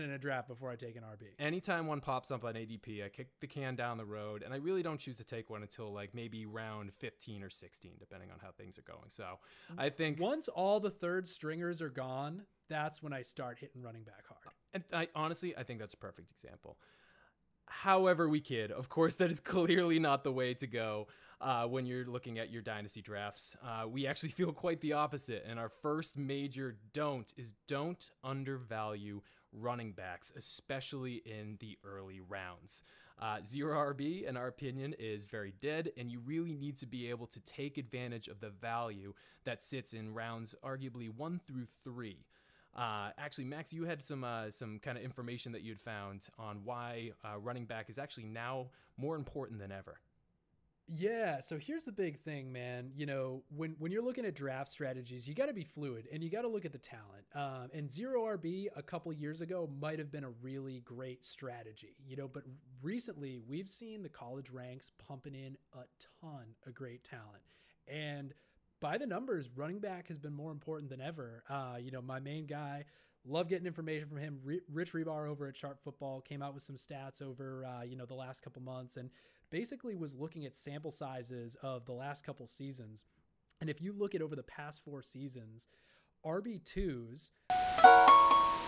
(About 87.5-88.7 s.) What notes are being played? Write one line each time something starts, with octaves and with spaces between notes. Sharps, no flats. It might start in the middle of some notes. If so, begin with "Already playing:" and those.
Already playing: F#5
E5
E4 A#4 C#5 F#5
C#6
C#6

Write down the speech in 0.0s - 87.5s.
in a draft before I take an RB. anytime one pops up on ADP, I kick the can down the road, and I really don't choose to take one until like maybe round 15 or 16, depending on how things are going. So I think, Once all the third stringers are gone, that's when I start hitting running back hard. and I honestly, I think that's a perfect example. However, we kid. Of course, that is clearly not the way to go uh, when you're looking at your dynasty drafts. Uh, we actually feel quite the opposite. And our first major don't is don't undervalue running backs, especially in the early rounds. Uh, zero RB, in our opinion, is very dead, and you really need to be able to take advantage of the value that sits in rounds arguably one through three. Uh, actually, Max, you had some uh, some kind of information that you'd found on why uh, running back is actually now more important than ever. Yeah, so here's the big thing, man. You know, when when you're looking at draft strategies, you got to be fluid and you got to look at the talent. Um, and zero RB a couple years ago might have been a really great strategy, you know. But recently, we've seen the college ranks pumping in a ton of great talent, and by the numbers, running back has been more important than ever. Uh, you know, my main guy, love getting information from him. Rich Hribar over at Sharp Football came out with some stats over, uh, you know, the last couple months and basically was looking at sample sizes of the last couple seasons. And if you look at over the past four seasons, RB2s